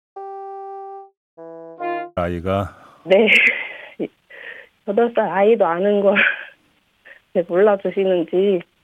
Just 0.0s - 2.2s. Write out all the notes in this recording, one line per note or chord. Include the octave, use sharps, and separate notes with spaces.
G4
E3
D#3 F4